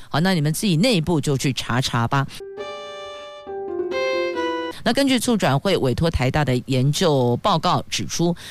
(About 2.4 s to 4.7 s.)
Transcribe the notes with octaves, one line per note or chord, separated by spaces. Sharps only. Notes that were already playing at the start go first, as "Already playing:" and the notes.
Already playing: G4
G#4 D5
G4
F4
F#4
G4 C5
F4
E4 B4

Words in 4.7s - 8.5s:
那根据促转会委托台大的研究报告指出，